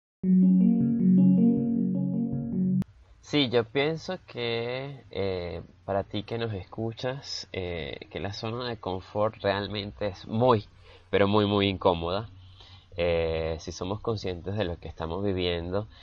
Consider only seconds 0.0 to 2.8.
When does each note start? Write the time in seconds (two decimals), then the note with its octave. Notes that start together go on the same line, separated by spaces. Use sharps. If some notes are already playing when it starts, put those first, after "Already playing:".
0.24 F#3
0.43 C#4
0.61 A#3
0.80 C#3
1.00 F#3
1.18 C#4
1.38 A#3
1.57 C#3
1.76 F#3
1.95 C#4
2.14 A#3
2.33 C#3
2.52 F#3